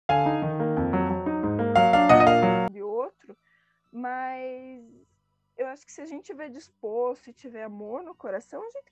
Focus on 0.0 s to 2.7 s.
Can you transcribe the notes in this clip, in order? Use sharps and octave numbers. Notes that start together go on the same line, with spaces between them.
D3 F5 G#5
D#4
D#3
A#3
F2
F#3
F#3
D#4
G#2
A#3
F#3 F5
D4 F5
A#2 D#5 F#5
D#5
A#3 F5
F#3